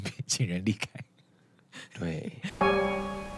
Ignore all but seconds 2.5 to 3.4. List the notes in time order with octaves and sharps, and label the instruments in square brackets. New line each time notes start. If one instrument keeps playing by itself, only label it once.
[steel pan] G3 C#5 G#5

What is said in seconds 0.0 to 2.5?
请人离开，对。